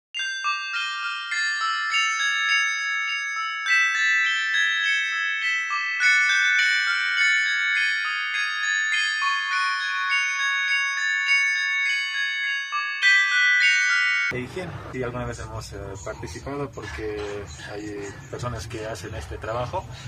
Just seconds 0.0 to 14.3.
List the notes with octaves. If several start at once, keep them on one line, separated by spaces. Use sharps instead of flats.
G6 C7 F7
D6
F6 A#6 D#7 G7
F6
A6 C7
E6
A6 C#7 F7
G#6
C#7 F7
A6
C#7 F7
E6
G6 B6 E7
A6
D7 G7
G#6
C#7 E7 G7
E6
G#6 B6 E7 G7
D6
F#6 A6 C#7
G6
A#6 D7 F#7
F6
A6 C#7 F#7
G#6
C7 D#7 G7
D#6
G#6 C7 D#7
A6
C7 D#7 G7
C#6
F#6 A#6 D7
G#6
C#7 F7
G#6
C#7 F7
A6
C#7 F7
G#6
C7 D#7 F#7
G#6
C7 F7
D6
G6 B6 D#7 G7
F#6
A#6 C#7 F7
F6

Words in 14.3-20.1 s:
Y alguna vez hemos eh, participado porque hay personas que hacen este trabajo,